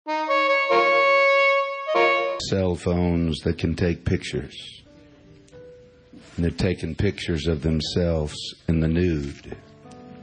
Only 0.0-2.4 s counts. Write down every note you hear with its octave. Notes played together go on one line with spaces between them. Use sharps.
D#4
C#5
C#5
F4 A#4 C#5
D#5
F4 A#4 C#5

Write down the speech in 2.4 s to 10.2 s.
cell phones that can take pictures. And they're taking pictures of themselves in the nude